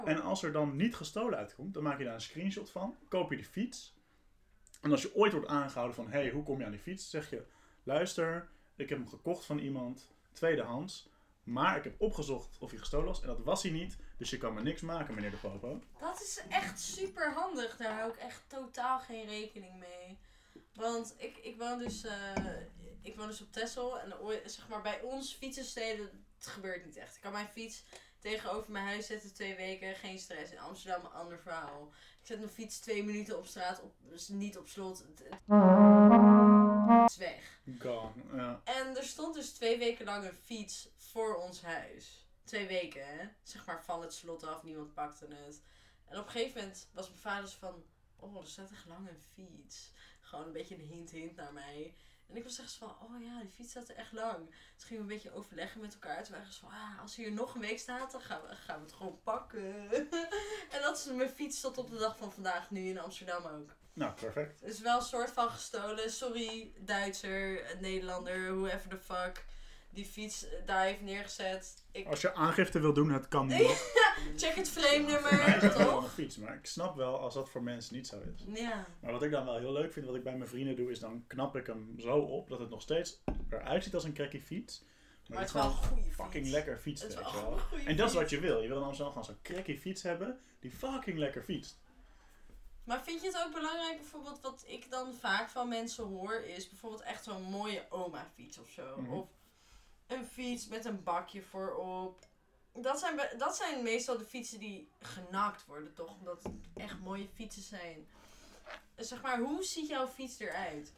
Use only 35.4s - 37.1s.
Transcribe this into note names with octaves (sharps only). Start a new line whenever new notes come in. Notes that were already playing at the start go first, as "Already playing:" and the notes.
G#3
F#3
G#3
A#3
G#3
A#3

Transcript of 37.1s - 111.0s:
is weg. Gone. Ja. En er stond dus twee weken lang een fiets voor ons huis. Twee weken, hè? Zeg maar van het slot af, niemand pakte het. En op een gegeven moment was mijn vader zo van... Oh, er staat echt lang een fiets. Gewoon een beetje een hint hint naar mij. En ik was echt zo van, oh ja, die fiets staat er echt lang. Dus gingen we een beetje overleggen met elkaar. Toen waren we zo van, ah, als hij hier nog een week staat, dan gaan we, gaan we het gewoon pakken. en dat is mijn fiets tot op de dag van vandaag, nu in Amsterdam ook. Nou, perfect. Het is wel een soort van gestolen. Sorry, Duitser, Nederlander, whoever the fuck. Die fiets daar heeft neergezet. Ik Als je aangifte wil doen, het kan niet. check het gewoon toch? een fiets. Maar ik snap wel als dat voor mensen niet zo is. Ja. Maar wat ik dan wel heel leuk vind, wat ik bij mijn vrienden doe, is dan knap ik hem zo op dat het nog steeds eruit ziet als een cracky fiets. Maar Maar het is wel een gewoon goede fiets. fucking lekker Het is weet wel En dat is wat je wil. Je wil in Amsterdam gewoon zo'n cracky fiets hebben die fucking lekker fietst. Maar vind je het ook belangrijk, bijvoorbeeld wat ik dan vaak van mensen hoor, is bijvoorbeeld echt zo'n mooie oma-fiets of zo. Mhm. Of een fiets met een bakje voorop. Dat zijn, dat zijn meestal de fietsen die genakt worden, toch? Omdat het echt mooie fietsen zijn. Zeg maar, hoe ziet jouw fiets eruit?